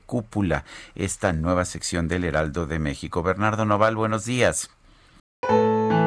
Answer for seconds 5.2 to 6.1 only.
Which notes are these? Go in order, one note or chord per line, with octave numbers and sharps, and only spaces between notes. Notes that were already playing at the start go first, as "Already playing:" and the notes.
B4
A2 A4
E3